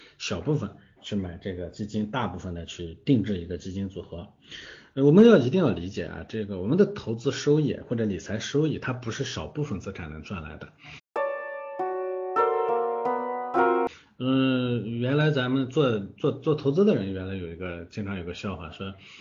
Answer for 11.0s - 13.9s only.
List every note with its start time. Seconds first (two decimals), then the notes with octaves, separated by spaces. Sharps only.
11.16 C#5 D5 A5
11.79 F#4
12.36 A4 A#4 C5 D5
12.68 A#3
13.05 B3 B4
13.54 C4 F4 F#4 A#4